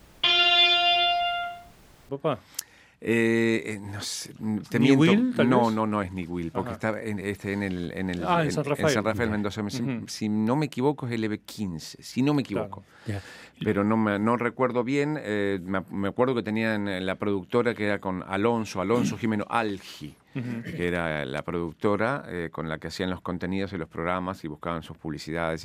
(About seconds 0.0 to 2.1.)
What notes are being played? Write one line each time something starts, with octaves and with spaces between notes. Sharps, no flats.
F5 C6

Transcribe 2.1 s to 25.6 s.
papá? Eh, eh, no sé, te ¿Ni. Will, tal no, vez? no, no es ni Will, porque Ajá. estaba en, este, en el, en el Ah, en San Rafael. Mendoza. Si, Ujú. si no me equivoco es el EB15, si no me equivoco. Ya. Pero no, me, no recuerdo bien. eh, me, me acuerdo que tenían eh, la productora que era con Alonso, Alonso Jimeno Algi, que era la productora eh, con la que hacían los contenidos y los programas y buscaban sus publicidades